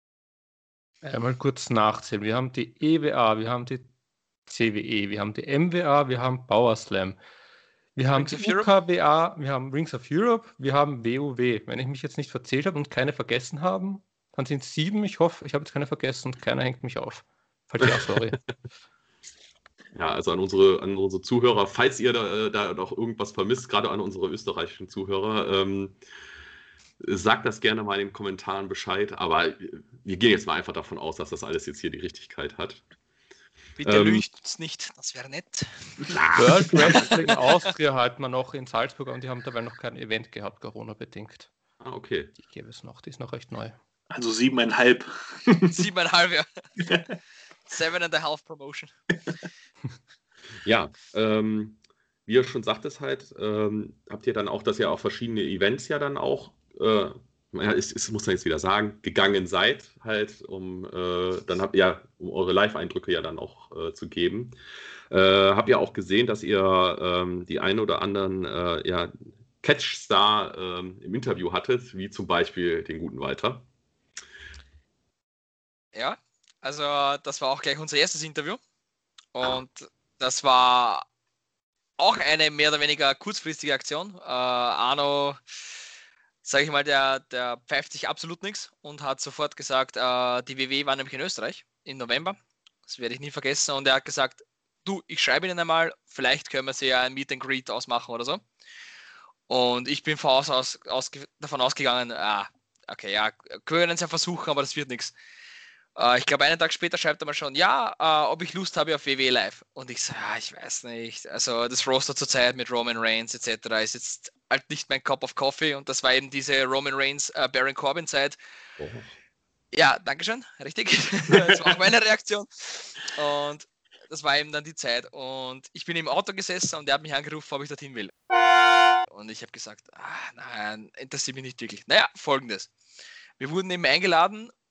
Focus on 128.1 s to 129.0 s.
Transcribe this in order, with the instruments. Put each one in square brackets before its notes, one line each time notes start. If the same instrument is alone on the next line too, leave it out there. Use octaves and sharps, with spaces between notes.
[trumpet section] F4 A#4 F5 F#5